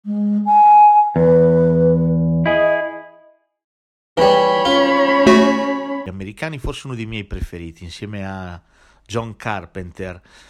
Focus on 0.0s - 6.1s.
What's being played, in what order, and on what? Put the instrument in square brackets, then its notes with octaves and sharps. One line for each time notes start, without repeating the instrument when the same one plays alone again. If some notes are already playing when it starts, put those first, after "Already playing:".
[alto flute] G#3
G#5
[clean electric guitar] E2 [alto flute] B4
[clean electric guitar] E4 G#4 [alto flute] D#5
[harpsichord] E3 G3 [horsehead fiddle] C#5 B5
[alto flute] C#4 [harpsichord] F4
[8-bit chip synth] A3 F#4 B6